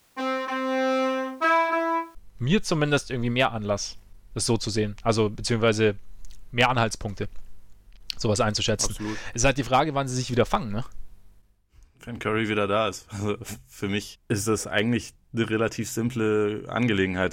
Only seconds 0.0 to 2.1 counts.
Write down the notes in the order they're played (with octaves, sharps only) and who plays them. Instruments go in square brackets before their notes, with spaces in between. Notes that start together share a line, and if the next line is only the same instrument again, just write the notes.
[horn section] C4
C4
E4
E4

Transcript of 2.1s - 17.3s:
mir zumindest irgendwie mehr Anlass, es so zu sehen. Also, beziehungsweise mehr Anhaltspunkte, sowas einzuschätzen. Absolut. Es ist halt die Frage, wann sie sich wieder fangen, ne? Wenn Curry wieder da ist. Also für mich ist das eigentlich eine relativ simple Angelegenheit.